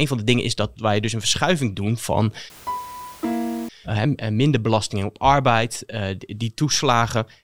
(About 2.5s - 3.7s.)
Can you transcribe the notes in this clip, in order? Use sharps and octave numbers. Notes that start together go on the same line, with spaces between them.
B5
A#3 E4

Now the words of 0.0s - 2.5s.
Een van de dingen is dat wij dus een verschuiving doen van